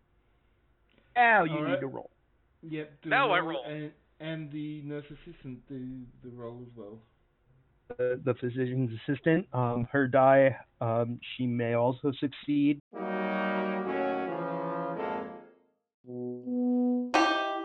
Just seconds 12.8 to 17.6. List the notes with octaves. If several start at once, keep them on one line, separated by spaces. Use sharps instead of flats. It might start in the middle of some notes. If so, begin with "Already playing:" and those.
F#3 G3 A#3 D#4 F#4
D#2 A2 F#3 C#4 F#4
C#3 E3 F3
G#1 F2 G#3 A#3 A4
B2
B3
D#4 E4 G4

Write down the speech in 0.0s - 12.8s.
now you Alright. need to roll. Yep. do Now I roll, roll. And, and the nurse assistant do the roll as well. The, the physician's assistant, um, her die, um, she may also succeed.